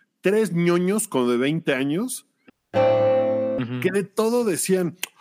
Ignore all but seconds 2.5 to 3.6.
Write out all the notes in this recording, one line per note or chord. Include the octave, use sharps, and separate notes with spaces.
A2 A3 C4 D4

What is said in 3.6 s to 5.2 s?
que de todo decían,